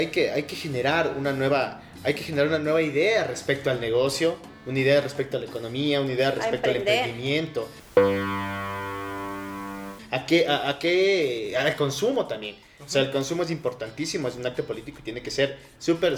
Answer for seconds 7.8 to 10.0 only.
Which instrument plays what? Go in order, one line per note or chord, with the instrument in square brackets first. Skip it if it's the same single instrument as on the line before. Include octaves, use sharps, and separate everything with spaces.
[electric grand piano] G2 [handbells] B4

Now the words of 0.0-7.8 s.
hay, que, hay que generar una nueva, hay que generar una nueva idea respecto al negocio, una idea respecto a la economía, una idea respecto al emprendimiento,